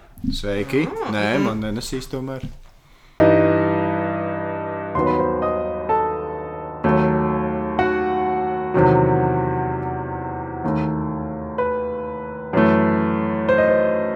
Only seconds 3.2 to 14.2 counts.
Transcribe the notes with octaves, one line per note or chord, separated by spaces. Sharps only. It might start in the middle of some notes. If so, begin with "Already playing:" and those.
Already playing: G2 E3 G3 D#4 D#5
D#2 D#3 F#3 B3 C6
B5
C5 C6
D#5 D#6
A4 A5
D#2 D#3 F#3 A3
F#4 F#5
E2 C3 D#3 F#3
D#2 D#3 A3
B4
F#2 E3 A3
C5
D#5
C5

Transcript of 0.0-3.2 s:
Sveiki. Ah, Nē, mhm. man nenesīs tomēr.